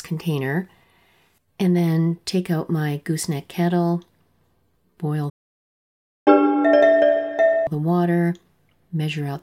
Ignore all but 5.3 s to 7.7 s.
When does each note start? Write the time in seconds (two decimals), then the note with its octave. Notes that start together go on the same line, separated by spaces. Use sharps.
6.27 D4 G4 B4 D5
6.65 E5
6.73 D5
6.82 E5
7.02 D5
7.39 E5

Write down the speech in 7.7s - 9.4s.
the water, measure out